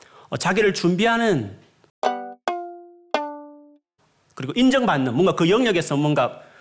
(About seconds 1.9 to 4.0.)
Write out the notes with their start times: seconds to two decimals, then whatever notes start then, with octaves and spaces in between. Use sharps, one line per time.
2.03 G3 B3 F#5
2.48 F4
3.14 D4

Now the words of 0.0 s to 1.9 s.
자기를 준비하는